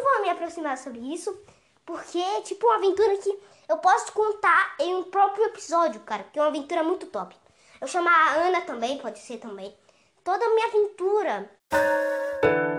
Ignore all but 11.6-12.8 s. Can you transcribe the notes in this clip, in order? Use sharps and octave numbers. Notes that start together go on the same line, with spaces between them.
D#4 C5 C#5 A#5 F#6 A6
D3 E3 A4 B4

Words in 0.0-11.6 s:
vou me aproximar sobre isso, porque é tipo uma aventura que eu posso contar em um próprio episódio, cara. Que é uma aventura muito top. Eu chamar a Ana também, pode ser também. Toda a minha aventura